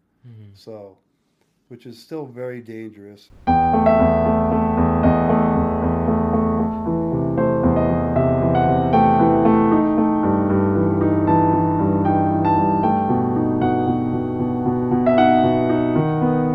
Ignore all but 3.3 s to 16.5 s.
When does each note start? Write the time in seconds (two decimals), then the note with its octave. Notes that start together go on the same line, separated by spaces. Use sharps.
3.47 E2 G5
3.73 A3
3.86 E5
3.99 E2
4.25 A3
4.51 A3
4.77 E2
5.03 E2 D#5
5.29 A3
5.55 E2
5.82 E2
6.07 A3
6.33 A3
6.59 A3
6.86 E3
7.12 C3
7.37 A3 C5
7.63 E2
7.76 D#5
7.89 E3
8.16 C3 E5
8.41 E3
8.55 F#5
8.67 C3
8.93 A3 G5
9.19 E3
9.45 A3
9.71 D#4
9.98 A3
10.23 G2
10.50 G2
10.75 E3
11.01 D#4
11.27 E3 A5
11.53 E3
11.79 G2
12.05 D#4 G5
12.31 E3
12.45 A5
12.57 G2
12.83 A3 G5
13.09 B2
13.36 D#4
13.61 B2 F#5
13.87 B2
14.13 B2
14.39 B2
14.66 B2
14.91 B2
15.06 E5
15.17 D#4 F#5
15.44 B2
15.69 D#4
15.95 D#3
16.21 B3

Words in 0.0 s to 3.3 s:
Mm-hmm. So, which is still very dangerous.